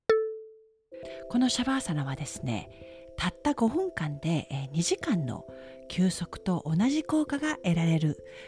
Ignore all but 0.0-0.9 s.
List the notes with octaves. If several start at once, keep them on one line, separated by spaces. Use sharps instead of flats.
A4